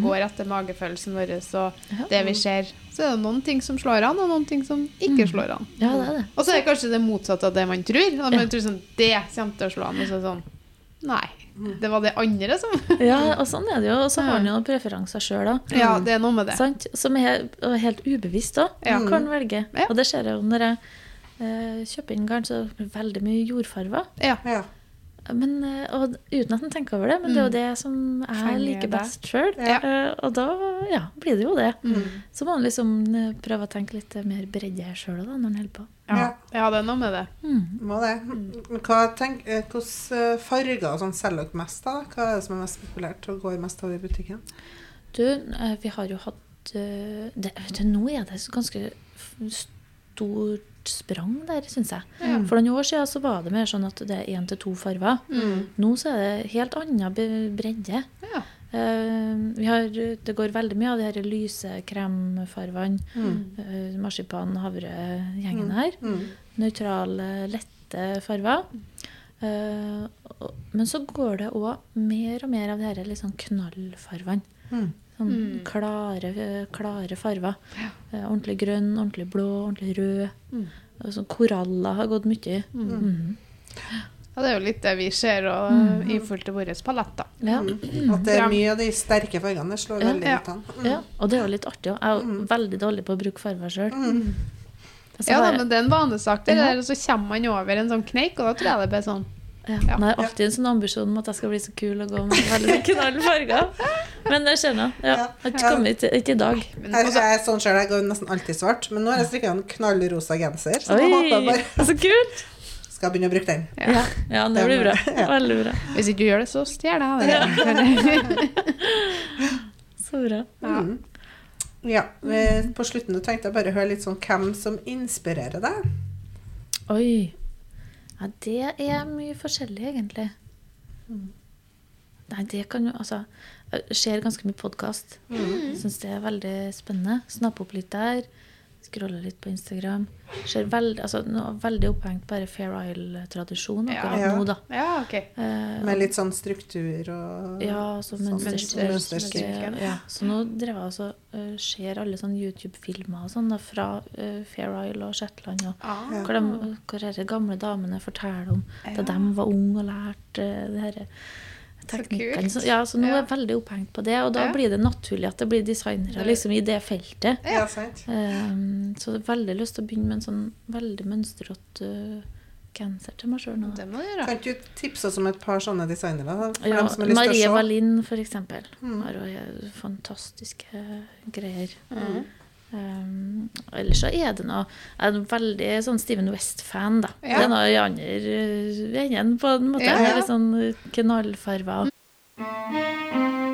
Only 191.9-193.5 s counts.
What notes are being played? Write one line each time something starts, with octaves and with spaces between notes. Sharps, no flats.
A3
D#4
C4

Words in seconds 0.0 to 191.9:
går etter magefølelsen vår og det vi ser. Så er det noen ting som slår an, og noen ting som ikke Mhm. slår an. Ja, det er det. Og så er det kanskje det motsatte av det man tror. Man tror sånn, det kommer til å slå an, og så er det sånn Nei, Mm. Det var det andre som Ja, og sånn er det jo. Og så har han jo noen preferanser sjøl, da. Ja, det er noe med det. Sant? Som er helt, ubevisst òg, Ja. kan velge. Ja. Og det ser jeg jo når jeg eh, kjøper inn garn, så er det veldig mye jordfarger. Ja. Ja. Men, eh, og uten at en tenker over det, men det er jo det som jeg liker best sjøl. Ja. og da ja, blir det jo det. Mm. Så må man liksom eh, prøve å tenke litt mer bredde sjøl når en holder på. Ja. ja, det er noe med det. Mm. Må det. Men Hva tenk, eh, Hvilke farger sånn selger dere mest av? da? Hva er det som er mest populært og går mest av i butikken? Du, eh, vi har jo hatt eh, det, vet du, Nå er det så ganske f- stort sprang der, syns jeg. Mm. For noen år siden så var det mer sånn at det er én til to farger. Mm. Nå så er det helt annen bredde. Ja. Uh, vi har, det går veldig mye av de her lyse kremfargene. Mm. Uh, marsipan, havre-gjengen her. Mm. Nøytrale, lette farger. Uh, men så går det òg mer og mer av de her liksom knallfargene. knallfarvene. Mm. Sånn Mm. klare, klare farver. Ja. ordentlig grønn, ordentlig blå, ordentlig rød. Mm. Sånn koraller har gått mye. Mhm. Og det er jo litt det vi ser og, i forhold til vår palett, da. Ja. Mm. At det er mye av de sterke fargene. Det slår Ja. veldig Ja. an. Mm. ja, og det er jo litt artig òg. Jeg er jo veldig dårlig på å bruke farver sjøl. Mm. Ja, da, men det er en vanesak, det Ja. der, og så kommer man over en sånn kneik, og da tror jeg det blir sånn. Ja. Ja. Jeg har alltid en sånn ambisjon om at jeg skal bli så kul og gå med veldig knall farger. Men det skjønner jeg. Ja. Jeg har ikke kommet ikke, ikke i dag. Men, Jeg, også, jeg er sånn selv, jeg går nesten alltid svart, men nå har jeg strikka en knallrosa genser, så håper jeg Oi, bare så kult! skal begynne å bruke den. Ja, ja det blir bra. Veldig bra. hvis ikke du gjør det, så stjeler jeg det. Så bra. Ja. Mm. Ja, eh, På slutten tenkte jeg bare å høre litt sånn hvem som inspirerer deg. Oi. Ja, det er mye forskjellig, egentlig. Nei, det kan jo Altså, jeg ser ganske mye podkast. Mm. Syns det er veldig spennende. Snappe opp litt der. Scrolle litt på Instagram. Ser veldig, altså, veldig opphengt bare Fair Isle-tradisjon akkurat Ja. nå, da. ja, okay. Eh, Med litt sånn struktur og Ja, så sånn mønsterstrek. Ja. Så nå drev jeg altså uh, ser alle sånne YouTube-filmer og sånn da, fra uh, Fair Isle og Shetland. Og, Ah. Hvor, de, hvor disse gamle damene forteller om da de var unge og lærte uh, det her teknikkene. kult. Så, ja, så nå Ja. er jeg veldig opphengt på det, og da Ja. blir det naturlig at det blir designere liksom, i det feltet. Ja, sant. Um, så jeg har veldig lyst til å begynne med en sånn veldig mønstrete uh, genser til meg sjøl nå. Det må du gjøre. Kan du tipse oss om et par sånne designere? da, For Ja, Marie? Wallin, for eksempel. Mm. Har jo fantastiske greier. Mm. Um, ellers så er det noe Jeg er en veldig sånn Steven West-fan, da. Ja. Det er noe i andre enden, på en måte. Ja, ja. Litt sånn knallfarger.